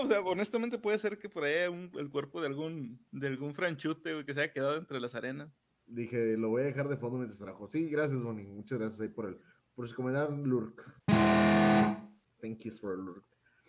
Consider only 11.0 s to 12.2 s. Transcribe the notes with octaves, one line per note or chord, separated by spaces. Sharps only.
G#3 E4